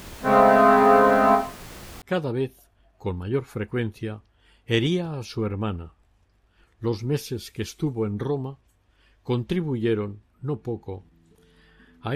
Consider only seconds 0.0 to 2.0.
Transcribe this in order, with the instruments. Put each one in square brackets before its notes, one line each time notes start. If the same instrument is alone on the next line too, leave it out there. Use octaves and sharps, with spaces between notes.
[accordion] C#3 G#3 A3 C4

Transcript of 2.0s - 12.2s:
cada vez, con mayor frecuencia, hería a su hermana. Los meses que estuvo en Roma contribuyeron, no poco, a